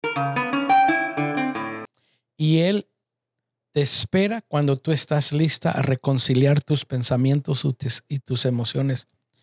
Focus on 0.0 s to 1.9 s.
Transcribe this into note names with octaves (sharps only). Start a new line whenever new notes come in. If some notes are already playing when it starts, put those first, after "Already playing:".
A#4
C#3
B3
C#4
G5
E4
D3
C4
A2